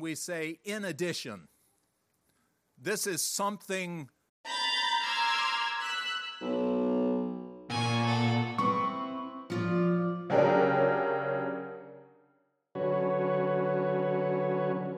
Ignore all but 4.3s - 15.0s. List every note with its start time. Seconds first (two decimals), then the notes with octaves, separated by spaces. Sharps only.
4.47 A#5 B5 G6 A6
5.03 A#5 C6 D6 E6 F6 G#6
5.79 E6 F#6 B6
6.41 B1
7.70 A#2 G#5 C#6
8.05 A4 F#5
8.58 C4 E4 B4 C#6
9.50 F3 F4 D5
10.30 C#3 F#3 C#4 D4 G4 A#4
12.75 D3 F#3 C#4 F#4 B4 C#5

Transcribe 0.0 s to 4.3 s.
we say, in addition. This is something